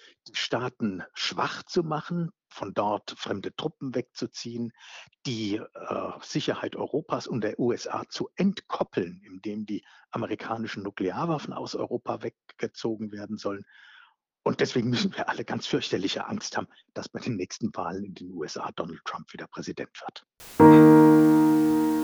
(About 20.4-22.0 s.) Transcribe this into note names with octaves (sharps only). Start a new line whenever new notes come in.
D#3 A#3 D#4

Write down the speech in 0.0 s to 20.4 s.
die Staaten schwach zu machen, von dort fremde Truppen wegzuziehen, die äh, Sicherheit Europas und der USA zu entkoppeln, indem die amerikanischen Nuklearwaffen aus Europa weggezogen werden sollen. Und deswegen müssen wir alle ganz fürchterliche Angst haben, dass bei den nächsten Wahlen in den USA Donald Trump wieder Präsident wird.